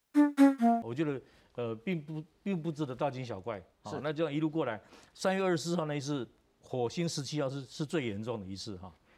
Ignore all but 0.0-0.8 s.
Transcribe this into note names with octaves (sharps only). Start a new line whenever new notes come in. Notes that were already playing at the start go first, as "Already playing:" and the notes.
D4
C#4
A#3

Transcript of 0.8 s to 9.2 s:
我觉得呃，并不并不值得大惊小怪是啊。那这样一路过来，三月二十四号那一次火星十七号是是最严重的一次哈。